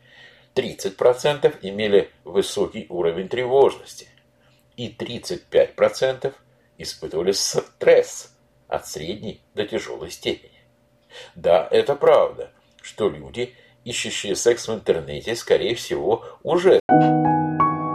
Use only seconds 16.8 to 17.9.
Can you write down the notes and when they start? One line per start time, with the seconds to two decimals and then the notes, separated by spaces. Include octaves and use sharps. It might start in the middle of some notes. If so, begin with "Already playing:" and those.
16.89 D#3 B3 D#4 F#5
17.25 G#5
17.60 C#6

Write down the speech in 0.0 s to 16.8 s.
30% имели высокий уровень тревожности. И 35% испытывали стресс от средней до тяжелой степени. Да, это правда, что люди, ищущие секс в интернете, скорее всего, уже